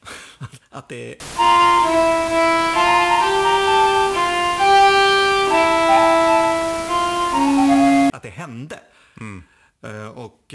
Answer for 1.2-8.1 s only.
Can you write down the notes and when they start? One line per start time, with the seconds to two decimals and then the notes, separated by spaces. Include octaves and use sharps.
1.38 F4 A#5
1.84 E4
2.29 E4
2.76 F4 A5
2.87 A#5
2.99 A5
3.10 A#5
3.21 G4 A5
3.44 A#5
3.67 A5
4.13 F4
4.59 G4 G5
5.50 E4 A5
5.88 G5
5.97 A5
6.88 F4
7.33 C#4 A#5
7.46 A5
7.57 G5
7.68 F5
7.80 F5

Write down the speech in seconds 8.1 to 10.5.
att det hände. Eh, och,